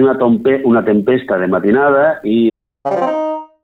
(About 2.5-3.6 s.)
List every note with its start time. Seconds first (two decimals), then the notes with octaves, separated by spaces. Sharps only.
2.85 C#3
2.91 G3
2.96 F3
3.01 C4
3.07 D#4